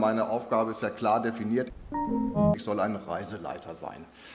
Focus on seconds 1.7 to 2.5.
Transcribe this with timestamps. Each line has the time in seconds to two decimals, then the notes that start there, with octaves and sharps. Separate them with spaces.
1.92 D4 A#5
2.07 A3 C4 A#4
2.35 F2 D#3 E3 G#3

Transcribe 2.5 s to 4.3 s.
Ich soll ein Reiseleiter sein.